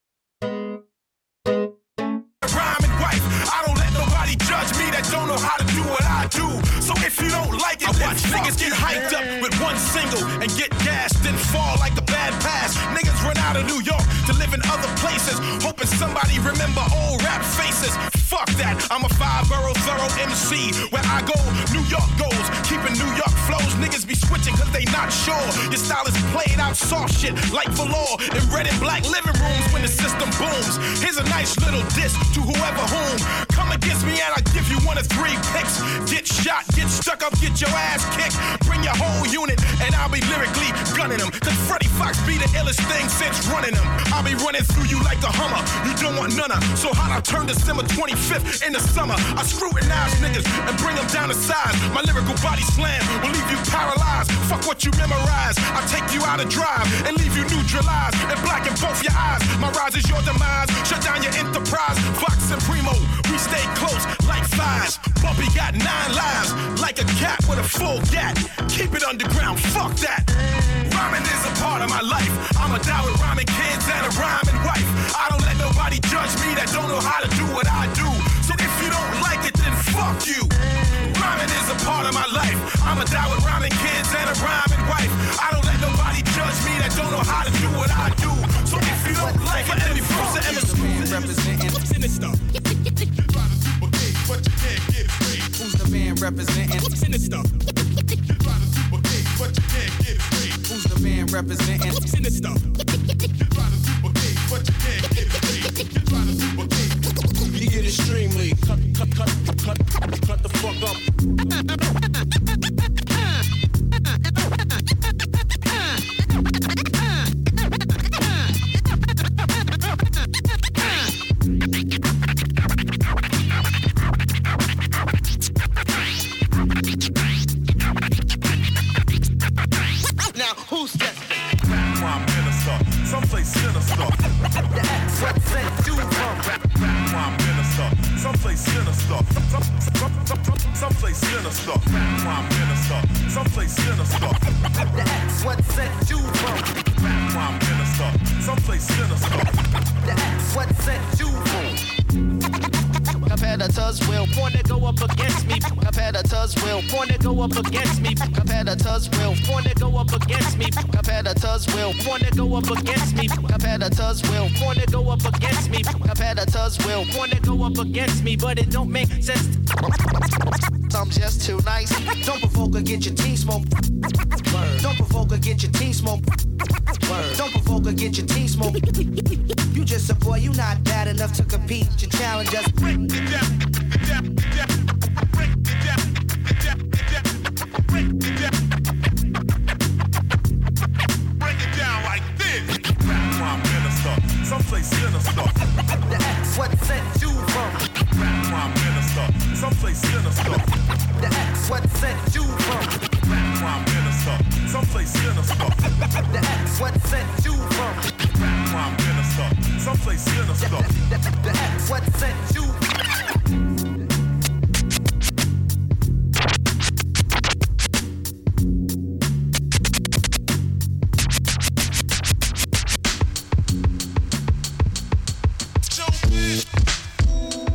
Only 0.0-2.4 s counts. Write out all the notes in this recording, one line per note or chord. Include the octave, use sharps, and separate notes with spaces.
G#3 B3
G#3 B3
A3 C#4